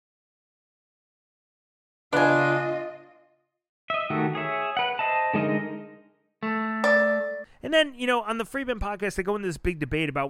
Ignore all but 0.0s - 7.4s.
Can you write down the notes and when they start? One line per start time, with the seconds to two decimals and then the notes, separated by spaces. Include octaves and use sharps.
2.13 C#3 B3 D4 F4 D#5 G#5
3.90 D#5 E5
4.10 D#3 A3 F#4 G4
4.35 G#4 C#5 E5
4.77 B4 F#5
4.99 C5 D#5 E5 A5
5.34 D3 G#3 D#4 A#4 D#5
6.43 A3
6.84 D5